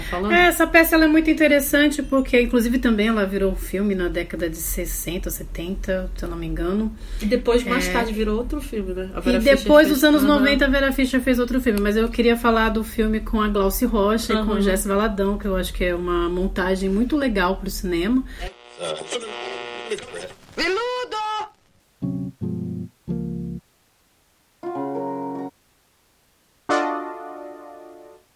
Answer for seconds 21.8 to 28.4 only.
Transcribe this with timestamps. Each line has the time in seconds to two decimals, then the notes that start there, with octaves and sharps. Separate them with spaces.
22.02 D1 C3 F#3 C#4
22.41 G2 B2 F3 G#3
23.08 C#2 F3 F#3 A#3
24.63 F4 F#4
24.75 C#3
24.95 F#3 A#4
25.35 F#4 A#5
26.69 D4 F4 F#4 A4 D5 D#5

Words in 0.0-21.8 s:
falando? É, essa peça ela é muito interessante porque, inclusive, também ela virou um filme na década de 60, 70, se eu não me engano. E depois, mais É. tarde, virou outro filme, né? A E Vera Fischer depois fez- dos anos Aham. 90, a Vera Fischer fez outro filme, mas eu queria falar do filme com a Glauci Rocha e com o Jess Valadão, que eu acho que é uma montagem muito legal pro cinema. Viludo!